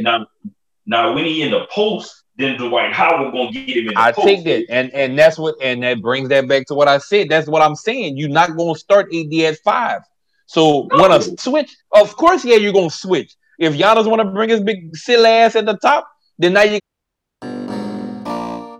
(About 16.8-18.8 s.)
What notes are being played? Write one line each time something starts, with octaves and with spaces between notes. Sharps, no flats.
G1 B2
G#2 B2 F#3
A#1 A#3 D4